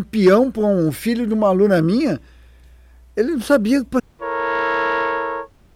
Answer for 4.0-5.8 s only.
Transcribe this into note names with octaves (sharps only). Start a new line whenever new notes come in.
E4 A4 A#4 C#5